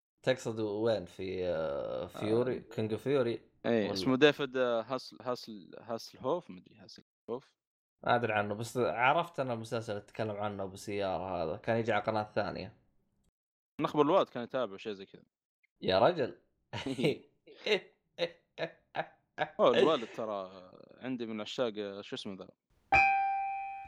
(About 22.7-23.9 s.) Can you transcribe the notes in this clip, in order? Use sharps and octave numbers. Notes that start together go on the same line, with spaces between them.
G5 D7 D#7